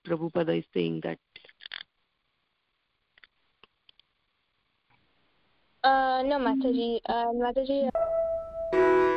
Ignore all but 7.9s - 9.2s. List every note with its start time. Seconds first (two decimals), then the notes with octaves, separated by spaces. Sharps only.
7.95 E5
8.73 E3 F#4